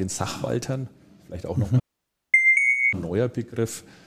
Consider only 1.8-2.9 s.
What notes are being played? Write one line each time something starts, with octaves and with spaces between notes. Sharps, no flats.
C7
C#7